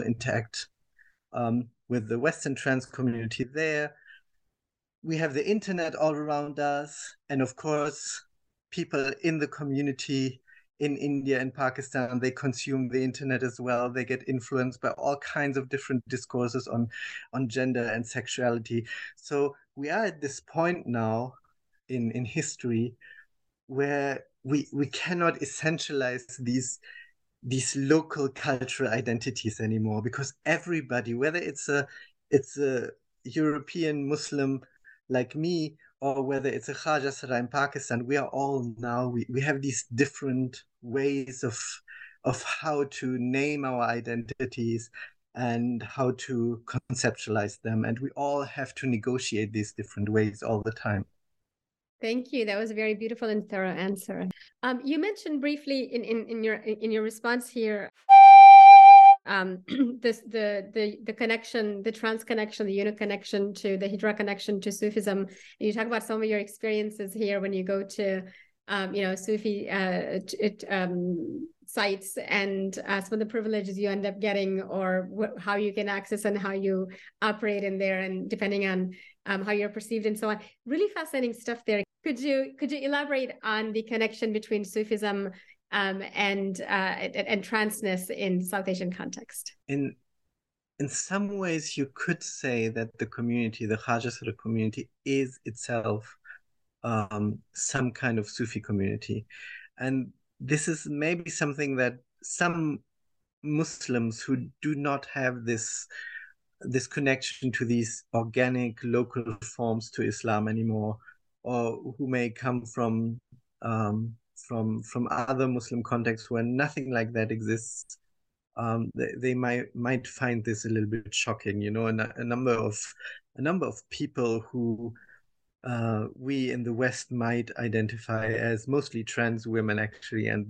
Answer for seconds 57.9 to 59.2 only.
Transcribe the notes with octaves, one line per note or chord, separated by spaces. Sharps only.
G5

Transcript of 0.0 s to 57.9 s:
interact um, with the Western trans community there. We have the internet all around us. And of course, people in the community in India and Pakistan, they consume the internet as well. They get influenced by all kinds of different discourses on, on gender and sexuality. So we are at this point now in, in history where we we cannot essentialize these these local cultural identities anymore because everybody whether it's a it's a european muslim like me or whether it's a Khwajasira in Pakistan, we are all now we, we have these different ways of of how to name our identities and how to conceptualize them. And we all have to negotiate these different ways all the time. Thank you. That was a very beautiful and thorough answer. Um, you mentioned briefly in, in, in your in your response here